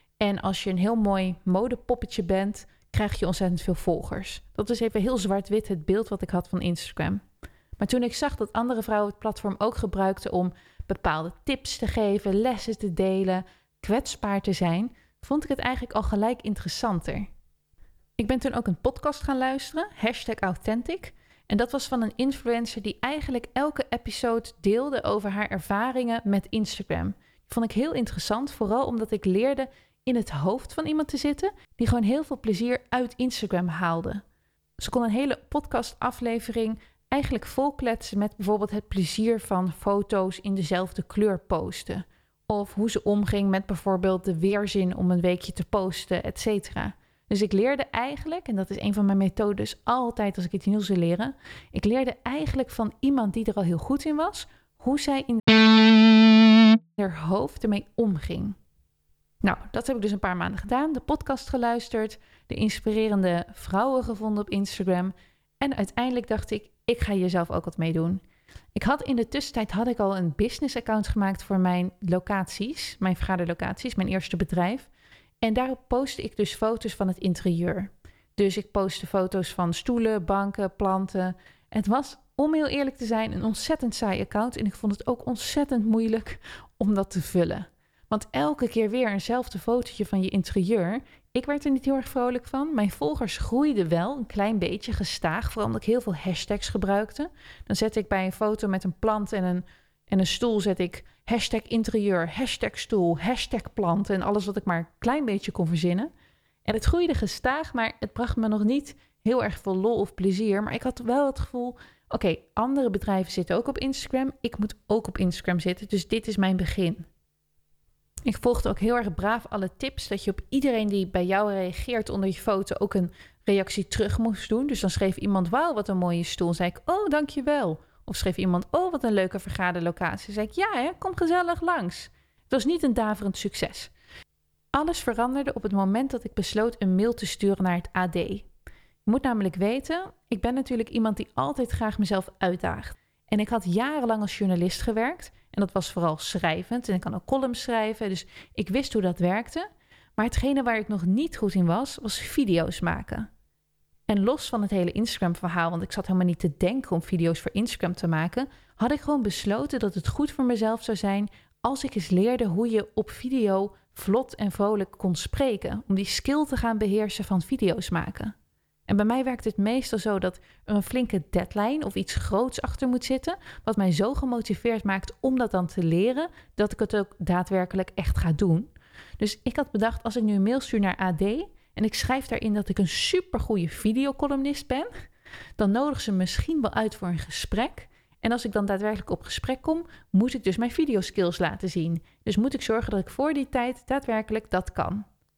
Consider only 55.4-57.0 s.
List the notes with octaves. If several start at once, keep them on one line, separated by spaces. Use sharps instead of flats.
A3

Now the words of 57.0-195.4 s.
haar hoofd ermee omging. Nou, dat heb ik dus een paar maanden gedaan, de podcast geluisterd, de inspirerende vrouwen gevonden op Instagram en uiteindelijk dacht ik, ik ga hier zelf ook wat mee doen. Ik had in de tussentijd had ik al een business account gemaakt voor mijn locaties, mijn vergaderlocaties, mijn eerste bedrijf. En daarop postte ik dus foto's van het interieur. Dus ik postte foto's van stoelen, banken, planten. Het was, om heel eerlijk te zijn, een ontzettend saai account. En ik vond het ook ontzettend moeilijk om dat te vullen. Want elke keer weer eenzelfde fotootje van je interieur. Ik werd er niet heel erg vrolijk van. Mijn volgers groeiden wel een klein beetje gestaag. Vooral omdat ik heel veel hashtags gebruikte. Dan zette ik bij een foto met een plant en een, en een stoel... zet ik hashtag interieur, hashtag stoel, hashtag plant... en alles wat ik maar een klein beetje kon verzinnen. En het groeide gestaag, maar het bracht me nog niet heel erg veel lol of plezier. Maar ik had wel het gevoel... Oké, andere bedrijven zitten ook op Instagram. Ik moet ook op Instagram zitten. Dus dit is mijn begin. Ik volgde ook heel erg braaf alle tips dat je op iedereen die bij jou reageert onder je foto ook een reactie terug moest doen. Dus dan schreef iemand: Wauw, wat een mooie stoel. Zei ik: Oh, dankjewel. Of schreef iemand: Oh, wat een leuke vergaderlocatie. Zei ik: Ja, hè, kom gezellig langs. Het was niet een daverend succes. Alles veranderde op het moment dat ik besloot een mail te sturen naar het AD. Je moet namelijk weten: ik ben natuurlijk iemand die altijd graag mezelf uitdaagt. En ik had jarenlang als journalist gewerkt. En dat was vooral schrijvend. En ik kan ook columns schrijven. Dus ik wist hoe dat werkte. Maar hetgene waar ik nog niet goed in was, was video's maken. En los van het hele Instagram-verhaal, want ik zat helemaal niet te denken om video's voor Instagram te maken, had ik gewoon besloten dat het goed voor mezelf zou zijn als ik eens leerde hoe je op video vlot en vrolijk kon spreken. Om die skill te gaan beheersen van video's maken. En bij mij werkt het meestal zo dat er een flinke deadline of iets groots achter moet zitten, wat mij zo gemotiveerd maakt om dat dan te leren, dat ik het ook daadwerkelijk echt ga doen. Dus ik had bedacht, als ik nu een mail stuur naar AD en ik schrijf daarin dat ik een supergoeie videocolumnist ben, dan nodigen ze misschien wel uit voor een gesprek. En als ik dan daadwerkelijk op gesprek kom, moet ik dus mijn videoskills laten zien. Dus moet ik zorgen dat ik voor die tijd daadwerkelijk dat kan.